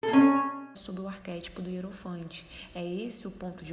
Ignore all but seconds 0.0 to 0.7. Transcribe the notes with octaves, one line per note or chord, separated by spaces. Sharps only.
A4
A#3
C#4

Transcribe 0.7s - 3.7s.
sob o arquétipo do hierofante. É esse o ponto de